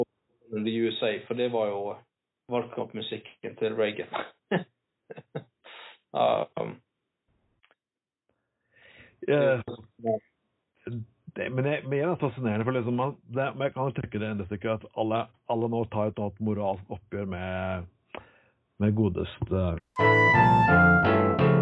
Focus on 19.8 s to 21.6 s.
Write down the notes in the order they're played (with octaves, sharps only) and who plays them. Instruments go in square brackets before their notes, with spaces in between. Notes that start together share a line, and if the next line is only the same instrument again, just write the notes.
[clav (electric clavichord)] A2 E3 A3 D4 [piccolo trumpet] B5
[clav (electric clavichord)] C2 A#2 F3 [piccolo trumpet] A5
[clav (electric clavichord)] F2 D3 F3 [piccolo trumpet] F5
[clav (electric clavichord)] G2 E3 A3 C#4 F4 [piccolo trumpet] E5
[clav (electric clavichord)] C#3 F3 A3